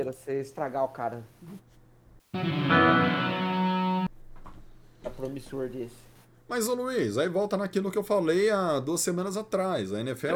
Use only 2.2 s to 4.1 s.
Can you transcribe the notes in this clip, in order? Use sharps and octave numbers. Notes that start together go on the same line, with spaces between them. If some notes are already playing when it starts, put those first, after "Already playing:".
F#3
E3
D3
C#3
F#2 B2 E3 B3
B2
D3
F#3